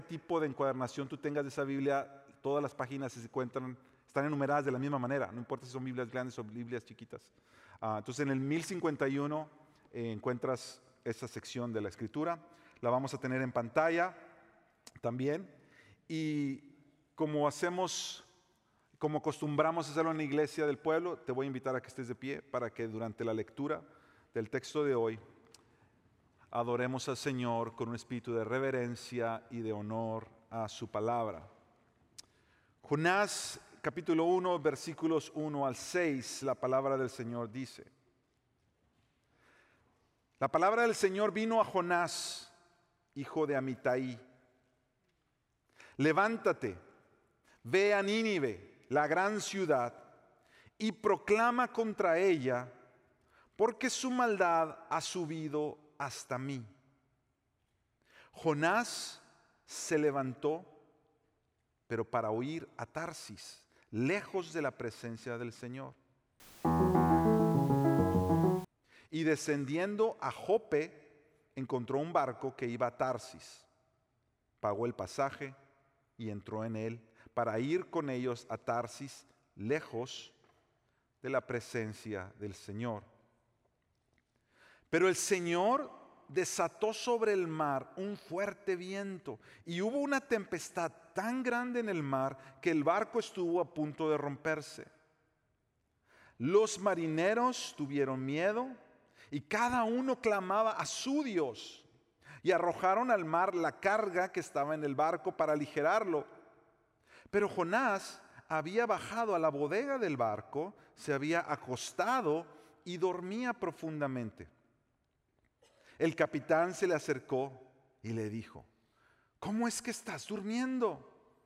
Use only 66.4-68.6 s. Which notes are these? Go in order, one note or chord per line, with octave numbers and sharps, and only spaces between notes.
E2
F#3
E2
E3
A3
E3
C#3
C#3
E4
F#2
F#2
E3
F#3